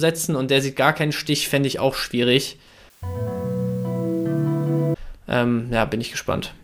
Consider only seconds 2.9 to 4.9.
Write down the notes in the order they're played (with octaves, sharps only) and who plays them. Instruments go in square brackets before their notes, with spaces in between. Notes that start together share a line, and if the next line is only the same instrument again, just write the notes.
[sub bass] F#2 [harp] B3
[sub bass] A2 [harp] A3
[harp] F#3 B3
[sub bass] B2
[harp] B3 E4
[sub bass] D3 [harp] A3 D4
[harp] B3 E4
B3 E4
E4